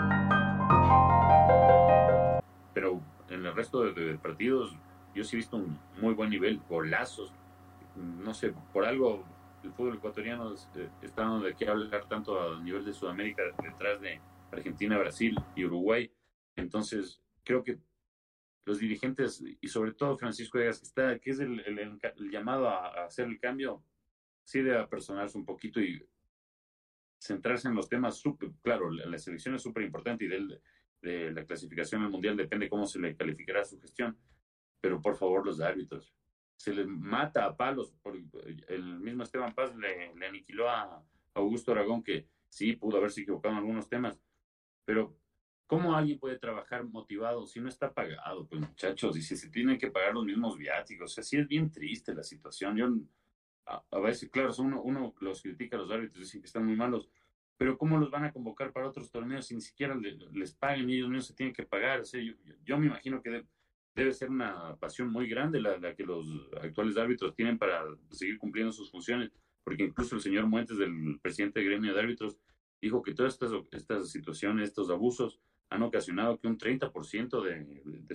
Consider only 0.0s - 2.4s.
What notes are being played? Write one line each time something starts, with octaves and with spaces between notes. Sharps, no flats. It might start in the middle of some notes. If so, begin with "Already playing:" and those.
Already playing: G1 G2 A#3 D#6 F6 G6
F6 A#6
D#6 G6
C6
F1 F2 F3 A#5 D#6
G5 C6
F5 A#5
F5
D#5 G5
C5 F5
G5
C5 F5
D#5 G5
C5 F5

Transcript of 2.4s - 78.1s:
pero en el resto de, partidos yo sí he visto un muy buen nivel, golazos, no sé, por algo el fútbol ecuatoriano eh, está donde quiere hablar tanto a nivel de Sudamérica, detrás de Argentina, Brasil y Uruguay. Entonces, creo que los dirigentes y sobre todo Francisco Egas, que, está, que es el, llamado a, hacer el cambio, sí debe apersonarse un poquito y centrarse en los temas. Super, claro, la, selección es súper importante y de la clasificación al mundial depende cómo se le calificará su gestión. Pero por favor, los árbitros, se les mata a palos. Por, el mismo Esteban Paz le, aniquiló a Augusto Aragón, que sí pudo haberse equivocado en algunos temas, pero ¿cómo alguien puede trabajar motivado si no está pagado? Pues muchachos, y si se tienen que pagar los mismos viáticos, o sea, sí es bien triste la situación. Yo, a, veces, claro, uno, uno los critica a los árbitros, dicen que están muy malos, pero ¿cómo los van a convocar para otros torneos si ni siquiera les paguen y ellos mismos se tienen que pagar? O sea, yo, yo me imagino que debe ser una pasión muy grande la, que los actuales árbitros tienen para seguir cumpliendo sus funciones, porque incluso el señor Muentes, del presidente del gremio de árbitros, dijo que todas estas, estas situaciones, estos abusos, han ocasionado que un 30% de, de